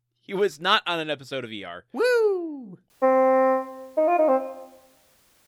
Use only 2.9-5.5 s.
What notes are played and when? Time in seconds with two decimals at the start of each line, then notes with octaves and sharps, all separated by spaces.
3.02 C4
3.97 D#4
4.08 F4
4.19 D#4
4.28 C4